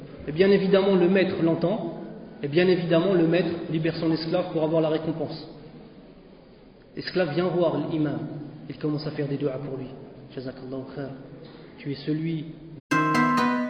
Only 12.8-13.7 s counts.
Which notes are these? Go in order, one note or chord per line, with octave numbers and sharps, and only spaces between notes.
D#3 C5 E5
B3 C5 E5
B3 B4 D#5